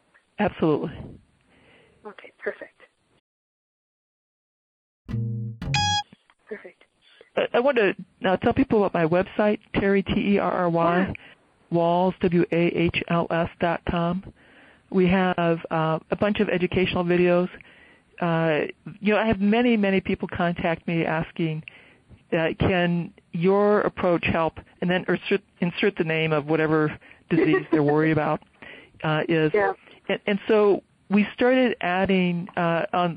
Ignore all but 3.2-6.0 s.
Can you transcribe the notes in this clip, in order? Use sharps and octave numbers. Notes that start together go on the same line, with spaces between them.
A#2 G#3
F2 C#3
G2 F3 G#5